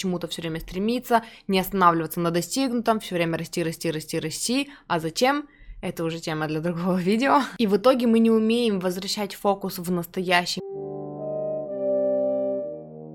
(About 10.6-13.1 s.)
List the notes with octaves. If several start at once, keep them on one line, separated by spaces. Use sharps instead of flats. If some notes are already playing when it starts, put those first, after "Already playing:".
Already playing: G4
D2 D3 G3
D#5
C3 G3 C4 D5
D#2 D#3 A#3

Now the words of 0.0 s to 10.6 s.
чему-то все время стремиться, не останавливаться на достигнутом, все время расти, расти, расти, расти. А зачем? Это уже тема для другого видео. И в итоге мы не умеем возвращать фокус в настоящий